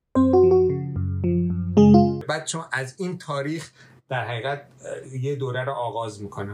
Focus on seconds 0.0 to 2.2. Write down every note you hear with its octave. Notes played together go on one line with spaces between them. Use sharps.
F#2 C4 C5
F#4
F3
F#4
C#3
F#2
F3
F#2
C#3 G#3 G#4
F4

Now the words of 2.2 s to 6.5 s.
بعد چون از این تاریخ در حقیقت یه دوره رو آغاز می‌کنه.